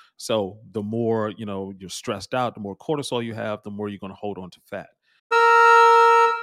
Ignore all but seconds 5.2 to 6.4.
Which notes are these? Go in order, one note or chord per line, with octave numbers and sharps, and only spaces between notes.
A#4 E6